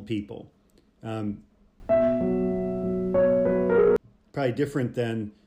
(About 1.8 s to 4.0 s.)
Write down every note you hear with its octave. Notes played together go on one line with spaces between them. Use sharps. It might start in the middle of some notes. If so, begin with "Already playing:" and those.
B2 E5
F#3
B2
F#3
B2 C#5
F#3 B4
A#4
B2 G#4